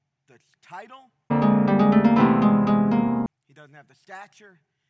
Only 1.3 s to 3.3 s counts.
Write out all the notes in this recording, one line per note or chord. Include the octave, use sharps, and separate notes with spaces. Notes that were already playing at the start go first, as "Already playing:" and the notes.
Already playing: F2 D3 A#3
G#3
G3
G#3
A3
A#3
E2 C3 E3 A3
G#3
G#3
A#3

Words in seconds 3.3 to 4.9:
he doesn't have the stature,